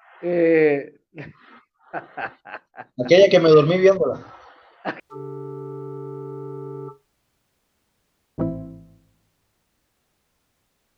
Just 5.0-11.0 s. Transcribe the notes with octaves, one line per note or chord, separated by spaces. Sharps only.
C#3 D4 G4 A4
G#1 A2 E3 C4 E4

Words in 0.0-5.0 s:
Eh, Aquella que me dormí viéndola.